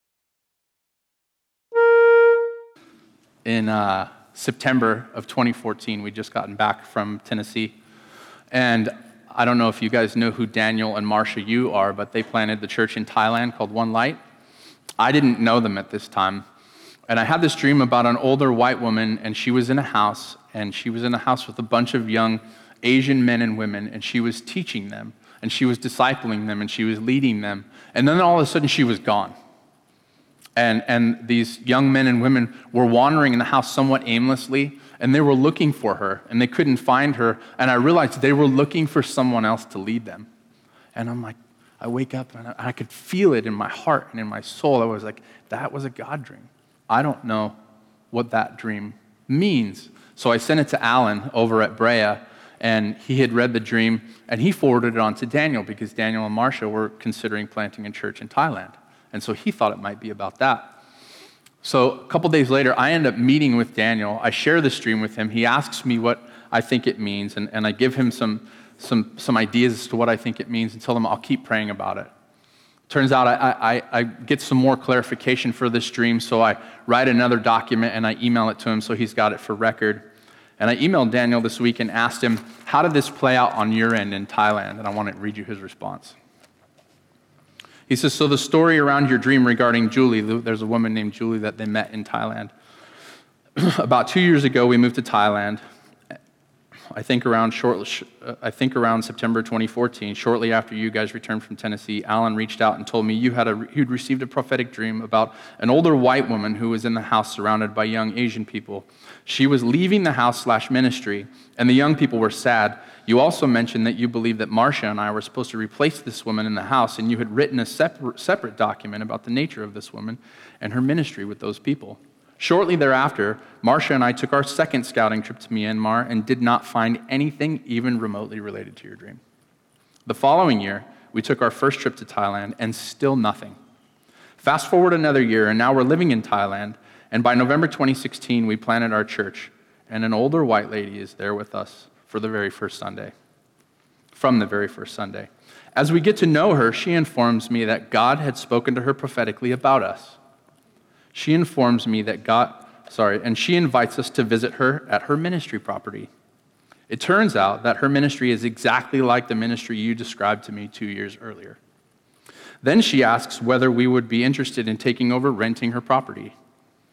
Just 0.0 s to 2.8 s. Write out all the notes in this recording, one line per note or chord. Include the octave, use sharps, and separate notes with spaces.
A#4